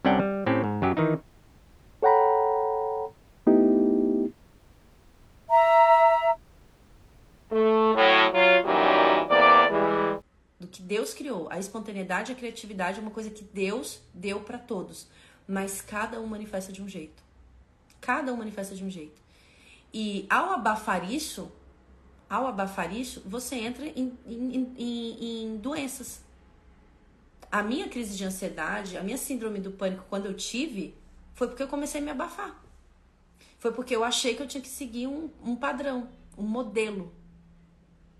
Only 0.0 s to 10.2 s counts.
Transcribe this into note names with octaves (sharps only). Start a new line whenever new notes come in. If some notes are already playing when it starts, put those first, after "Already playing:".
C2 C3 C#4 D4 F#5 G5
G3
A2 C4 C#4 G4
G#2
F#2 F#3 G4
D#3 E3 D#4
A4 C#5 F#5 G5 A#5 B5
A3 B3 D#4 E4 G4
E5 A#5
A3
A2 F#3
F#3 F4 C#5
F#2 A#2 E3 F#3 G3 D#4
E2 A#3 C4 D5
E3 G3 G#3